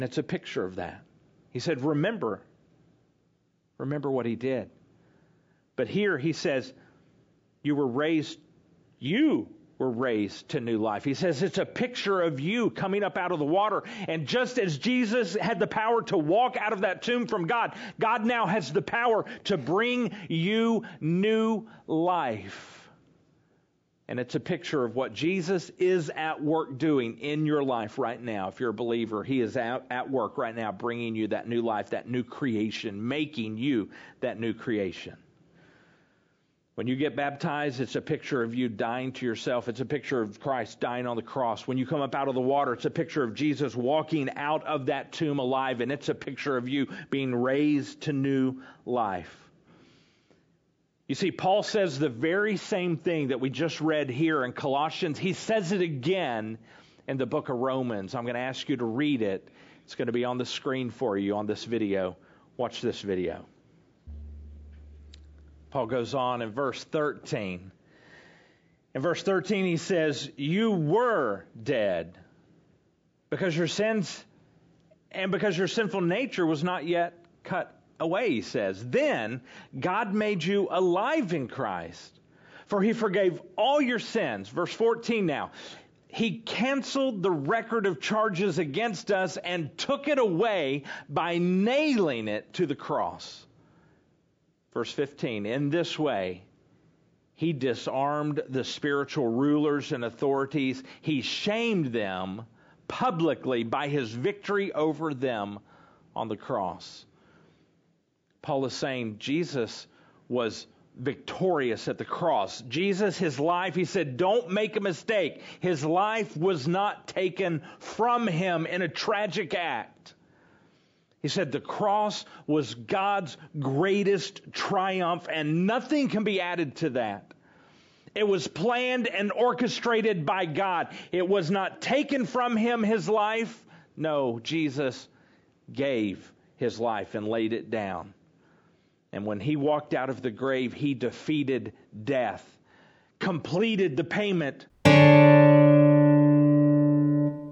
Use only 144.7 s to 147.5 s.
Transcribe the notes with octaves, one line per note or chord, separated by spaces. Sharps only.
D3 D4 G#4 C#5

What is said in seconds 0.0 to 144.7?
it's a picture of that. He said, Remember. Remember what he did. But here he says, You were raised, you were raised to new life. He says it's a picture of you coming up out of the water. And just as Jesus had the power to walk out of that tomb from God, God now has the power to bring you new life. And it's a picture of what Jesus is at work doing in your life right now. If you're a believer, He is out at work right now bringing you that new life, that new creation, making you that new creation. When you get baptized, it's a picture of you dying to yourself. It's a picture of Christ dying on the cross. When you come up out of the water, it's a picture of Jesus walking out of that tomb alive, and it's a picture of you being raised to new life. You see, Paul says the very same thing that we just read here in Colossians. He says it again in the book of Romans. I'm going to ask you to read it. It's going to be on the screen for you on this video. Watch this video. Paul goes on in verse 13. In verse 13, he says, You were dead because your sins and because your sinful nature was not yet cut away, he says. Then God made you alive in Christ, for he forgave all your sins. Verse 14 now. He canceled the record of charges against us and took it away by nailing it to the cross. Verse 15. In this way, he disarmed the spiritual rulers and authorities. He shamed them publicly by his victory over them on the cross. Paul is saying Jesus was victorious at the cross. Jesus, his life, he said, don't make a mistake. His life was not taken from him in a tragic act. He said the cross was God's greatest triumph, and nothing can be added to that. It was planned and orchestrated by God. It was not taken from him, his life. No, Jesus gave his life and laid it down. And when he walked out of the grave, he defeated death completed the payment